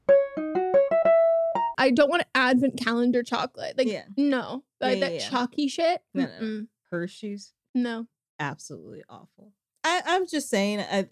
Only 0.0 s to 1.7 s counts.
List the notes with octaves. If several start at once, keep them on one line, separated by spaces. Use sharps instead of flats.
C#5
D#4
F#4
C#5
E5
E5
A#5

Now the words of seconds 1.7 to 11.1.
I don't want advent calendar chocolate. Like Yeah. no, that, Yeah, that yeah, yeah. chalky shit. No, no. Hershey's, no. absolutely awful. I, I'm just saying, I,